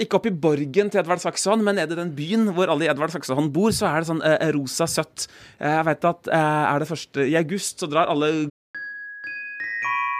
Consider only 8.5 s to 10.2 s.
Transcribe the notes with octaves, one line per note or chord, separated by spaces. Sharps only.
G#6
G#6 D#7
A#6 B6
B5 C#6 B6 D7 D#7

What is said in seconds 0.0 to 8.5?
Ikke opp i borgen til Edvard Saxon, men nede i den byen hvor alle i Edvard Saksehånd bor, så er det sånn eh, rosa søtt. Eh, jeg vet at eh, er det første I august så drar alle